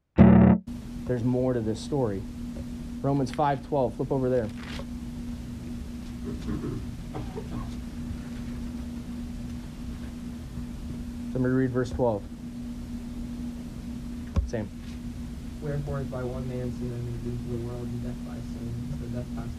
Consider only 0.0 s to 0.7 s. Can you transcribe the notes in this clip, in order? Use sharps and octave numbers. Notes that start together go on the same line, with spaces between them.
E2 B2 F#3 A3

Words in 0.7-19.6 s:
There's more to this story. Romans 5:12. Flip over there. Somebody read verse 12. Same. Wherefore, by one man sin into the world, and death by sin, so death passed